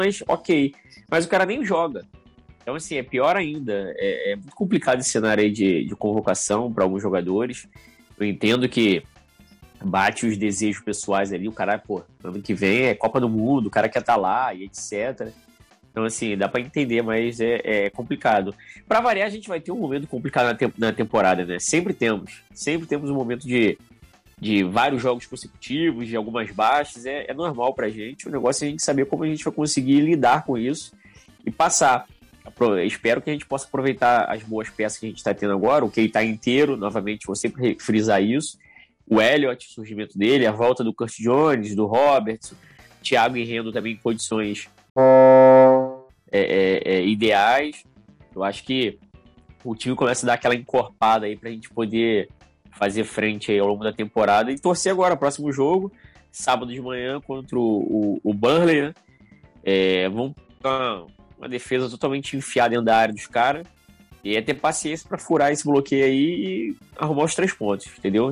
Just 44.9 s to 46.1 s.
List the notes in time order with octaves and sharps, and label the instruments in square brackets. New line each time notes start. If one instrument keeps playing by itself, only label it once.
[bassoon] C3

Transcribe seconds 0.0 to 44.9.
mas ok. Mas o cara nem joga. Então, assim, é pior ainda. É, é muito complicado esse cenário aí de, de convocação para alguns jogadores. Eu entendo que bate os desejos pessoais ali, o cara, pô, ano que vem é Copa do Mundo, o cara quer estar tá lá e etc. Então, assim, dá para entender, mas é, é complicado. Para variar, a gente vai ter um momento complicado na, te na temporada, né? Sempre temos. Sempre temos um momento de, de vários jogos consecutivos, de algumas baixas. É, é normal pra gente. O negócio é a gente saber como a gente vai conseguir lidar com isso e passar. Espero que a gente possa aproveitar as boas peças que a gente está tendo agora, o que está inteiro, novamente, vou sempre frisar isso, o Elliott, o surgimento dele, a volta do Kurt Jones, do Roberts, Thiago e Rendo também em condições